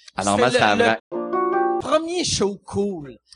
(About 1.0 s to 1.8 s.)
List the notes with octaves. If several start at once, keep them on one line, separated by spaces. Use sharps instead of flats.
F3 A#3 D4
F#4
G4